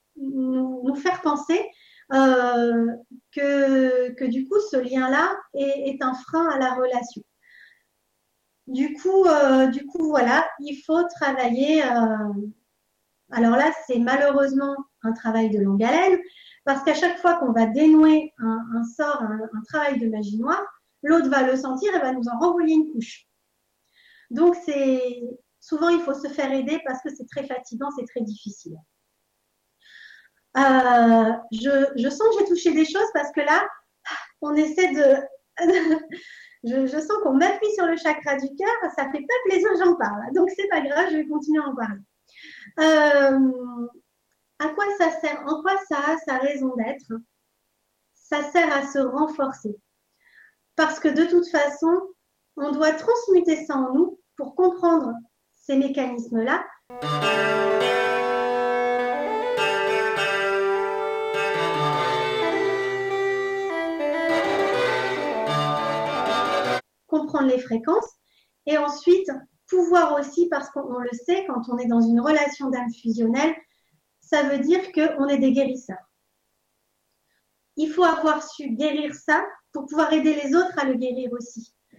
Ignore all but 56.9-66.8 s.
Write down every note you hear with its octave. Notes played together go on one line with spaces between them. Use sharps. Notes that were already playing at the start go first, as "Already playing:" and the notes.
Already playing: B3
D3
G3 A3
A3
A3 B3
B3
D4
A4
B4
G3 A4
A3
G3 G4
A4
G3
E3
D3
B2
E4
G4
G4
E4
D4
E4
A2 E4
G2 G4
A2 G4
B2 B4
A4
G4
D4
A3
D3
A2
G2 D4
B3
G2 A3
B3
A2
B2 B3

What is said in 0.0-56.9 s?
nous, faire penser euh, que, que, du coup ce lien-là est, un frein à la relation. Du coup, euh, du coup voilà, il faut travailler. Alors là, c'est malheureusement un travail de longue haleine parce qu'à chaque fois qu'on va dénouer un, sort, un, un, travail de magie noire, l'autre va le sentir et va nous en renvoyer une couche. Donc c'est souvent il faut se faire aider parce que c'est très fatigant, c'est très difficile. Euh, je, sens que j'ai touché des choses parce que là, on essaie de. je, sens qu'on m'appuie sur le chakra du cœur, ça fait pas plaisir, j'en parle. Donc c'est pas grave, je vais continuer à en parler. Euh, à quoi ça sert En quoi ça a sa raison d'être? Ça sert à se renforcer. Parce que de toute façon, on doit transmuter ça en nous pour comprendre ces mécanismes-là,